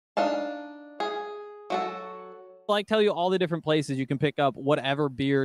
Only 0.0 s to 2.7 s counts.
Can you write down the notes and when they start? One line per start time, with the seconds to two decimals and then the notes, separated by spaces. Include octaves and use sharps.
0.17 D4 D#4 F5 A5
1.00 G#4
1.70 F#3 F#4 A4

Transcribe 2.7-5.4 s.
like tell you all the different places you can pick up whatever beer